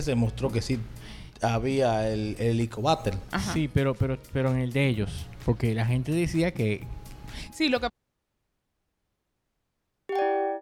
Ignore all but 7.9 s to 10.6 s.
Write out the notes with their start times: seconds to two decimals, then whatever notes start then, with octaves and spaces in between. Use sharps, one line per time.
10.09 G4
10.12 F#5
10.15 G5
10.19 D5
10.22 E4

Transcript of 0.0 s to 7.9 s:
se mostró que sí. había el, el. Ajá. Sí, pero, pero, pero en el de ellos. Porque la gente decía que Sí, lo que